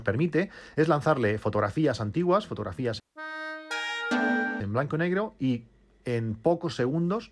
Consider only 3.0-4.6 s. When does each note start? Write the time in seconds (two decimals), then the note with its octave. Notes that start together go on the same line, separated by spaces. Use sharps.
3.17 D#4
3.71 A#4 G#5
4.11 A3 B3 D4 G5